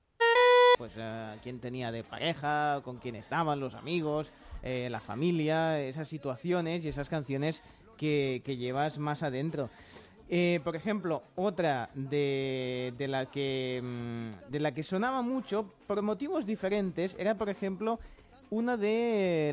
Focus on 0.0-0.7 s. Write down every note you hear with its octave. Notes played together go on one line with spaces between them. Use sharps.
A#4
B4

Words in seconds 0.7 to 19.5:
pues a quién tenía de pareja, con quién estaban los amigos, eh, la familia, esas situaciones y esas canciones que, que llevas más adentro. Eh, por ejemplo, otra de, de la que mm, de la que sonaba mucho por motivos diferentes era, por ejemplo, una de